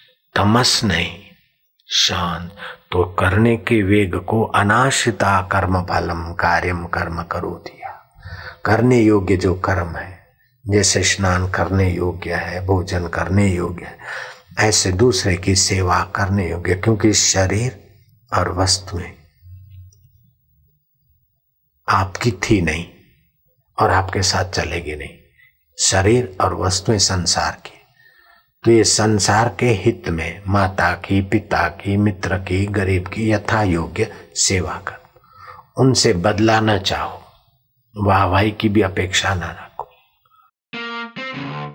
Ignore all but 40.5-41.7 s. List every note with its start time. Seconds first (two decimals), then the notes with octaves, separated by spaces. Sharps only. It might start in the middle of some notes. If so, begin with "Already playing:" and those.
40.74 A#3
41.18 C4
41.34 E2 C#3
41.47 D2